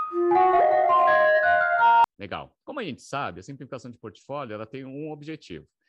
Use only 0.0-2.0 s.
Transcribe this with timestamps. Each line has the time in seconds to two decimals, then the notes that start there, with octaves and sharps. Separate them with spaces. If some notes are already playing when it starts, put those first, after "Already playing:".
Already playing: D#6
0.12 F4
0.31 G#5
0.35 F#4 F#5
0.53 F5
0.60 D#5
0.71 F#5
0.84 F5
0.89 C6
0.97 F5
1.06 D#5 G#6
1.24 G#6
1.43 F5 F#6
1.60 F6
1.78 A#5 F6